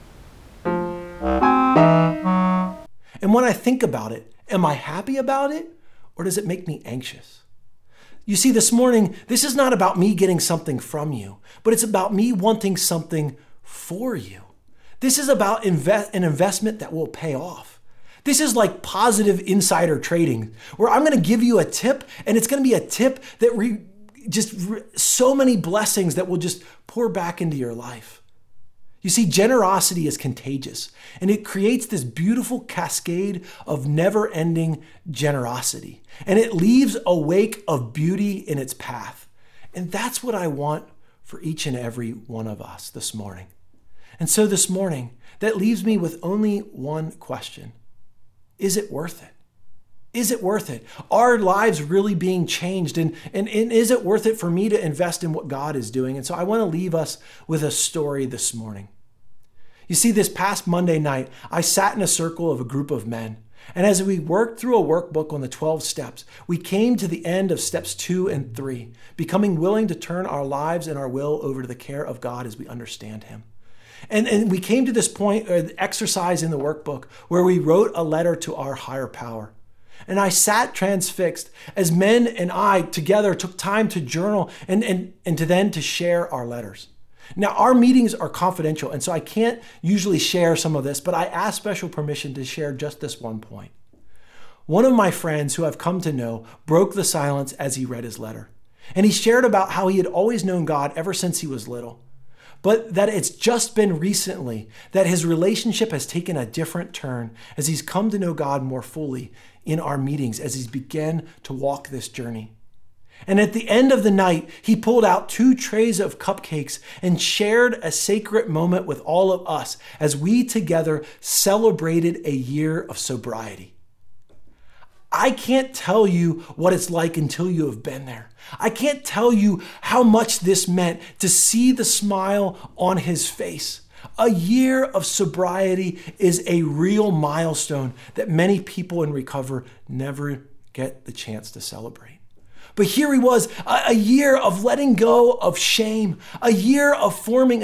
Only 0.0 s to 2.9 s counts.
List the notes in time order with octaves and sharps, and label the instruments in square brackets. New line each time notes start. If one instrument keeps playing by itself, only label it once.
[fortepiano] F3
[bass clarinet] C2
[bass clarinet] C4 [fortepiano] F#4 G#5
[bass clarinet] E3 [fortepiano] D#4 E5
[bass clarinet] F#3